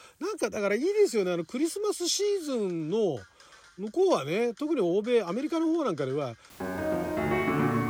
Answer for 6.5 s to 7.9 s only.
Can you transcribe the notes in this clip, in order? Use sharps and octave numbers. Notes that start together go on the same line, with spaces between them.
F#2
D#4
F3
D#4
D2
F#4
D3
A#2
C#6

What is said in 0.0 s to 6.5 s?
なんかだからいいですよね。あのクリスマスシーズンの向こうはね特に欧米アメリカの方なんかでは